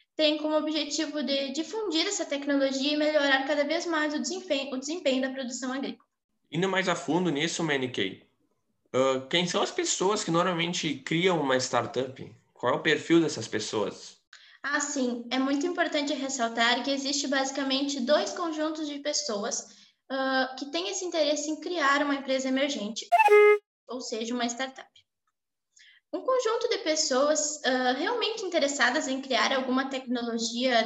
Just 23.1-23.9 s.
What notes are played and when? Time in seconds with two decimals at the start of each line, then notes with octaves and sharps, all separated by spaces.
23.12 F5
23.18 A5
23.24 G#5
23.30 G#4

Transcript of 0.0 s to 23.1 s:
tem como objetivo de difundir essa tecnologia e melhorar cada vez mais o desempenho, o desempenho da produção agrícola. Indo mais a fundo nisso, Manikay, uh, quem são as pessoas que normalmente criam uma startup? Qual é o perfil dessas pessoas? Ah, sim. É muito importante ressaltar que existe basicamente dois conjuntos de pessoas uh, que têm esse interesse em criar uma empresa emergente,